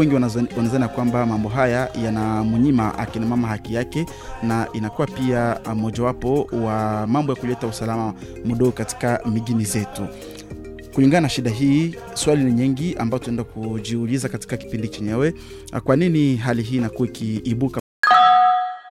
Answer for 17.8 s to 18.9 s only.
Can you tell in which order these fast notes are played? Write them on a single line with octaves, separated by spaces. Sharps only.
G#6 D#6 F#5 E6